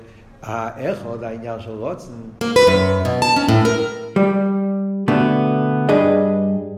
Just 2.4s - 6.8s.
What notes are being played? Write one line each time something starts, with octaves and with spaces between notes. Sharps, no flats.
A#3
B4
F#2
B2
A5
C#4
A2
A#4
G3
B2 D3 A3 B3
G2 G3 D4 G#4 B4 D#5